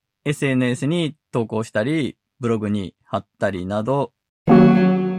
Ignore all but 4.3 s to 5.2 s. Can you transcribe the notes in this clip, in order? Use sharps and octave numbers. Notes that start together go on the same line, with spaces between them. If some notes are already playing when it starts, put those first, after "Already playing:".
D#3 F#3 A#3 C#4 F#4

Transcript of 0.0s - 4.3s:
SNS に投稿したり、ブログに貼ったりなど